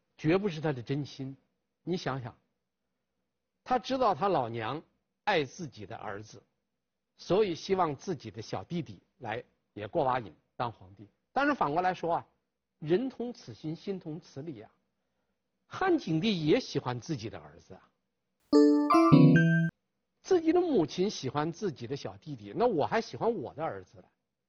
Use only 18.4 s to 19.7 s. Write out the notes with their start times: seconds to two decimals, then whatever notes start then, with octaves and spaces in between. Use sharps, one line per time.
18.53 D4 A4
18.90 E4 E5 F5 C6 D6
19.12 D3 D#3 F3 B3 C#4
19.35 E3 G6